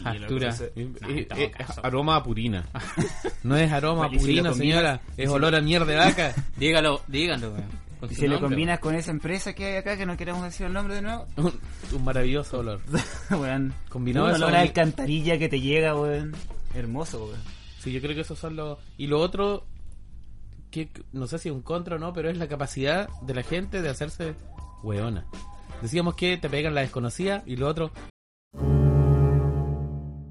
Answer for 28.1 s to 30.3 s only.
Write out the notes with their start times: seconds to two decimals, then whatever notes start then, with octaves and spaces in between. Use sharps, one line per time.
28.57 D2 C#3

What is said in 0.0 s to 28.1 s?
Sí, alturas. Nah, casados. aroma a purina. No es aroma a purina, señora. Es si- olor a mierda de vaca. Dígalo, dígalo, weón. Con Y si lo combinas con esa empresa que hay acá, que no queremos decir el nombre de nuevo, Un, un maravilloso olor. weón. Combinado un olor a alcantarilla que te llega, weón. Hermoso, weón. Sí, yo creo que esos son los... Y lo otro, que no sé si es un contra o no, pero es la capacidad de la gente de hacerse hueona. Decíamos que te pegan la desconocida y lo otro,